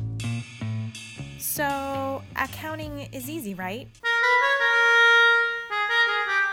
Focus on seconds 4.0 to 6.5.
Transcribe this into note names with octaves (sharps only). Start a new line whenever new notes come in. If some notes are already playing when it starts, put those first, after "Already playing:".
A#4
B4
C#5
A#4
G#4
A#4
G#4
G4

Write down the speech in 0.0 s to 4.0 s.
So, accounting is easy, right?